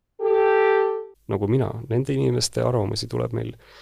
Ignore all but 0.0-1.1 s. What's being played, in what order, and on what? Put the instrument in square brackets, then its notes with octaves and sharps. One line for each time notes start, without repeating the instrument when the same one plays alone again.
[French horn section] G4 A4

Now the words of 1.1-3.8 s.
nagu mina, nende inimeste arvamusi tuleb meil